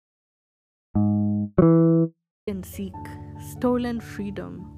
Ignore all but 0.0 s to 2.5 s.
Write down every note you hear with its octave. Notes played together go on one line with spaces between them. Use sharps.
G#2
F#3
E3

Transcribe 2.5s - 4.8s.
and seek, stolen freedom,